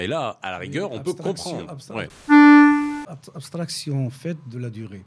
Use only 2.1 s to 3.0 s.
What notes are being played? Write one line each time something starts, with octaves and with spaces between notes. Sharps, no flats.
D4